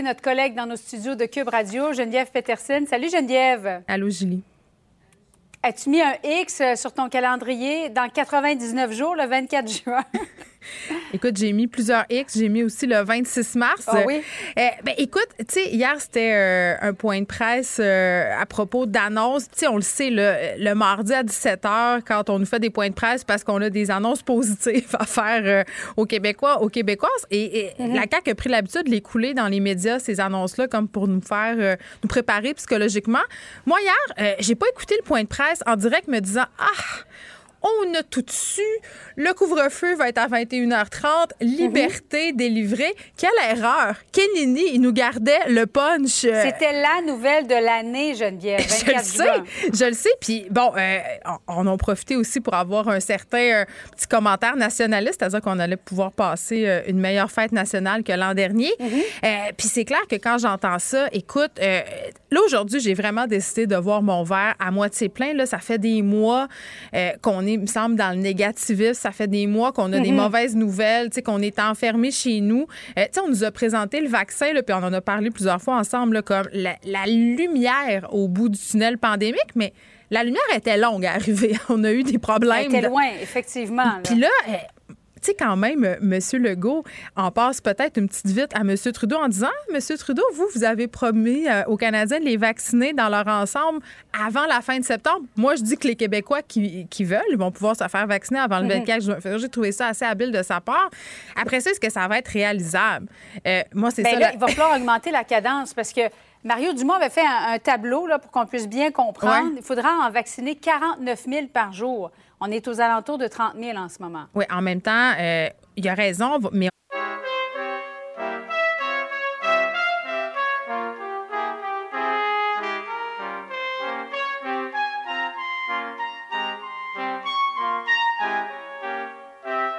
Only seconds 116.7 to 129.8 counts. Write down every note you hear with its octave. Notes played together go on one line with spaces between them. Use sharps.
G#3 E4 G4 C#5
C5
C4 G4 C#5
G3 A#3 E4 G4 E5
E5
C4 F4 C#5
C#5
G3 C4 F4 E5
F5
C4 G4 E5
C#5
A#3 F4
G4
A#3 E4 G4 G#4
G4
C4 E4 G4 G#4
G#3 E4 G4
A#4
G3 C#4 F4
C5
A#3 C#4 G4
C#5
C4 G4
G#5
C4 F4 A#5
C6
A#3 C#4 F4
A#5
G#3 C4 G4 A#5
C6
G3 C4 G4
C#6
A#3 F4 C6
A#5
G#3 C4 E4 G4 G#5
C#5
A#3 C#4 G4
C4 G4 E5